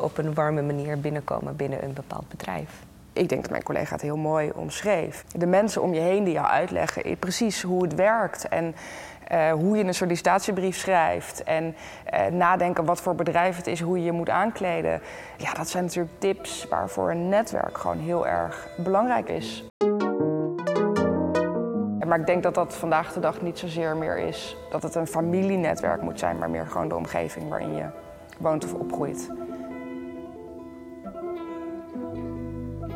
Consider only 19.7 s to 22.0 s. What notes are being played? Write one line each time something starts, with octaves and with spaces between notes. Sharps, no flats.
G#3 G#4
D4 F#4 A#4
D#3
F4
F3 B4
D5
G#3 G#4 B4
F2 A#4 D5
D#4
F3 B4 D#5
A#3
G#2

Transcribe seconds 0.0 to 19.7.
op een warme manier binnenkomen binnen een bepaald bedrijf ik denk dat mijn collega het heel mooi omschreef. De mensen om je heen die jou uitleggen precies hoe het werkt en uh, hoe je een sollicitatiebrief schrijft en uh, nadenken wat voor bedrijf het is, hoe je je moet aankleden. Ja, dat zijn natuurlijk tips waarvoor een netwerk gewoon heel erg belangrijk is.